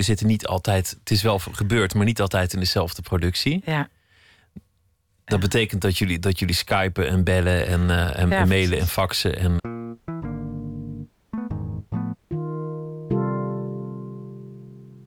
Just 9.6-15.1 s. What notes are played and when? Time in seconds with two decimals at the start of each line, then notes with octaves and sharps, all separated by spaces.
9.65 A#2
10.08 E3
10.22 G#1 D3 A#3
11.33 A3 B3
11.50 F#1 E2 G#2 D#3
11.92 A2 F3 A3 B3
12.31 D#3 F4
13.10 C3 G3 F4 A4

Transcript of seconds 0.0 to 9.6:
zitten niet altijd. Het is wel gebeurd, maar niet altijd in dezelfde productie. Ja, Dat betekent dat jullie, dat jullie skypen en bellen en, eh, en Ja, mailen en faxen en,